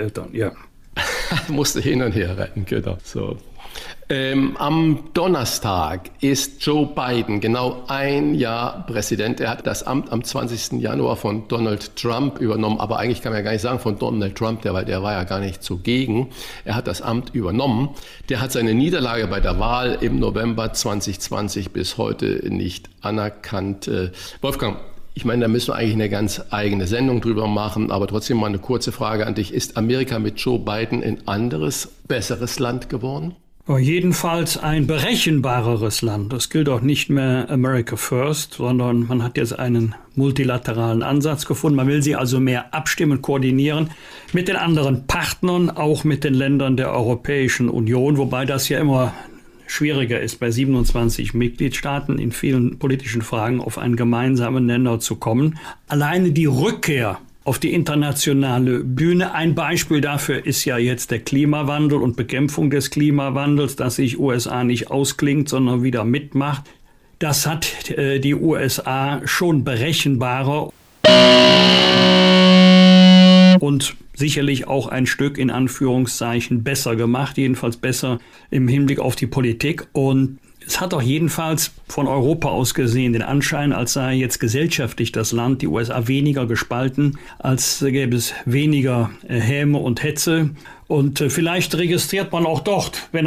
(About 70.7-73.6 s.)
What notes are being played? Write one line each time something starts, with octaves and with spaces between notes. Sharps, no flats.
F#3 D#5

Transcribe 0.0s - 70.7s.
Eltern, ja. musste hin und her rennen, genau. So. Ähm, am Donnerstag ist Joe Biden genau ein Jahr Präsident. Er hat das Amt am 20. Januar von Donald Trump übernommen, aber eigentlich kann man ja gar nicht sagen von Donald Trump, der, weil der war ja gar nicht zugegen. Er hat das Amt übernommen. Der hat seine Niederlage bei der Wahl im November 2020 bis heute nicht anerkannt. Äh, Wolfgang, ich meine, da müssen wir eigentlich eine ganz eigene Sendung drüber machen, aber trotzdem mal eine kurze Frage an dich. Ist Amerika mit Joe Biden ein anderes, besseres Land geworden? Jedenfalls ein berechenbareres Land. Das gilt auch nicht mehr America First, sondern man hat jetzt einen multilateralen Ansatz gefunden. Man will sie also mehr abstimmen, koordinieren mit den anderen Partnern, auch mit den Ländern der Europäischen Union, wobei das ja immer schwieriger ist, bei 27 Mitgliedstaaten in vielen politischen Fragen auf einen gemeinsamen Nenner zu kommen. Alleine die Rückkehr auf die internationale Bühne. Ein Beispiel dafür ist ja jetzt der Klimawandel und Bekämpfung des Klimawandels, dass sich USA nicht ausklingt, sondern wieder mitmacht. Das hat äh, die USA schon berechenbarer